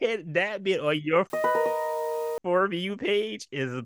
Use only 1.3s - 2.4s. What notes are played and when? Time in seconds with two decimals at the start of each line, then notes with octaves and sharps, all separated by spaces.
1.33 D#5
1.44 B4
1.55 A#4
1.66 D#5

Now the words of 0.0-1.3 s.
hit that bit on your